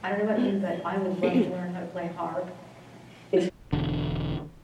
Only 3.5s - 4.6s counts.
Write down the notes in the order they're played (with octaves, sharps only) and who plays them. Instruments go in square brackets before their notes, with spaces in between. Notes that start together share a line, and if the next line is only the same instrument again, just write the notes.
[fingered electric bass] E1 D3